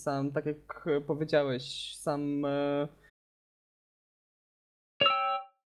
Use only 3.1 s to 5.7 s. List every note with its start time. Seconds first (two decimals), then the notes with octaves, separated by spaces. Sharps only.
5.01 C#5
5.06 E6
5.10 G5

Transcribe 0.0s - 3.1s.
Sam, tak jak powiedziałeś, sam e,